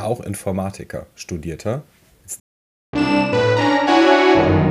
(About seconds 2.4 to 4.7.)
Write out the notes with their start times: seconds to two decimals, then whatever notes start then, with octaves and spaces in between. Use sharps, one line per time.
2.93 C2 D4 E7
3.32 A2 B4
3.57 C#4 D4 A#5
3.87 D4 E4 F#4 C#5 F#5 G#5
4.35 G1 F#2 D#3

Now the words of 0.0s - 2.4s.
auch Informatiker, Studierter. Jetzt